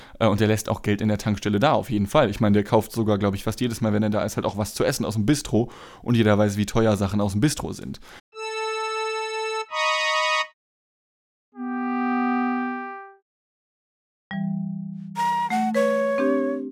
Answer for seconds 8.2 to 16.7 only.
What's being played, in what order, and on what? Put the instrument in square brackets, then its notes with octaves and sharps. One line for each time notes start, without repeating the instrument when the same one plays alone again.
[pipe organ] A4 E6
D#5 A#5 B5 C#6 D#6
[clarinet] B3 [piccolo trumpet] G4
[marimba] E3 G3
[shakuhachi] A#5
[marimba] A3 [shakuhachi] F#5
[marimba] B4 [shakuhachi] C#5
[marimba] C4 D4 G4